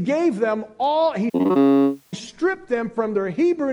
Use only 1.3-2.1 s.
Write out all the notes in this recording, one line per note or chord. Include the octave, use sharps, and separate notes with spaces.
F2
F#2
G2
F#3
C#3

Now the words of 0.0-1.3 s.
gave them all, he